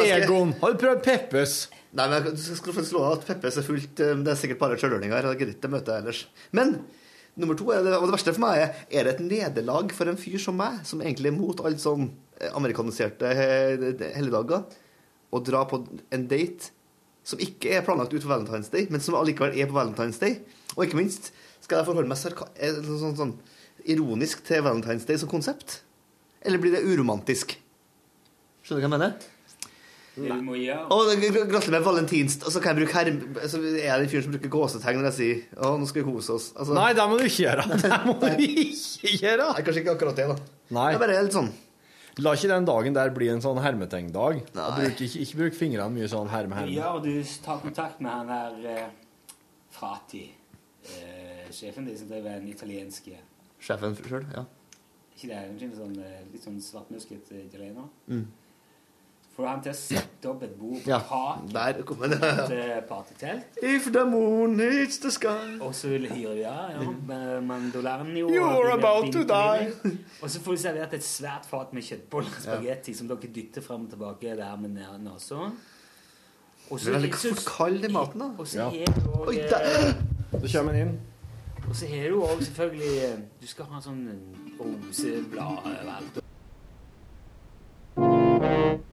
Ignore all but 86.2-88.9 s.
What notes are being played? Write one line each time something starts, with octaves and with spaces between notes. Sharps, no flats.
A#2 C#3 E3 F4
C2 D#3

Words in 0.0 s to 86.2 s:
Egon? Har du prøvd Peppes? Nei, men Du skal få slå av at Peppes er fullt eh, Det er sikkert bare sjølørninger. Jeg gidder ikke møte ellers. Men nummer to, er det, og det verste for meg, er er det et nederlag for en fyr som meg, som egentlig er mot alle sånn eh, amerikaniserte eh, helligdager, å dra på en date som ikke er planlagt ut for Valentine's Day, men som allikevel er på Valentine's Day. Og ikke minst skal jeg forholde meg sarka eh, sånn, sånn, sånn ironisk til Valentine's Day som konsept. Eller blir det uromantisk? Skjønner du hva jeg mener? Må gjøre Og gr- gratulerer med valentins... Og så kan jeg bruke herm... Så er jeg den fyren som bruker gåsetegn når jeg sier Å, nå skal vi kose oss. Altså, Nei, det må du ikke gjøre. Det må du ikke gjøre. Nei, kanskje ikke akkurat det, da. Nei. Det er bare helt sånn La ikke den dagen der bli en sånn hermetegndag. Bruk, ikke, ikke bruk fingrene mye sånn herme, herme. Ja, og du tar kontakt med han der eh, Frati, eh, sjefen deres som driver en italiensk Er Sjefen sjøl, ja. Ikke det? en er sånn, eh, litt sånn svartmusket eh, italiener. Mm. Får han til å sette opp et bord på Ja, taket det. et eh, partytelt. If the moon hits the sky Og så hyrer av ja, mandolaren jo You're about to die. Og så får du servert et svært fat med kjøttboller og spagetti som dere dytter fram og tilbake der med nærene også Og Det er for kald i maten, da. Og så Ja. det også, Oi, eh, der. Så kommer han inn. Og så har du òg selvfølgelig eh, Du skal ha sånn eh, roseblad overalt